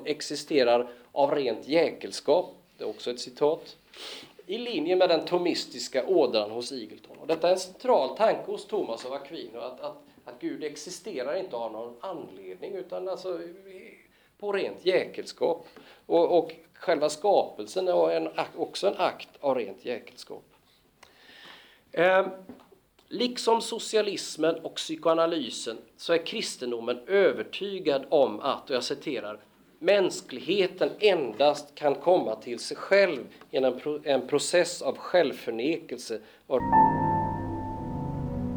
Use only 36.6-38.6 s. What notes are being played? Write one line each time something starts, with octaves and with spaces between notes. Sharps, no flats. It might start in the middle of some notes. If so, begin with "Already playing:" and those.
Already playing: G2 D#3 G3 C4 A#5
A5
F#1 E2 C#3 F#3 B3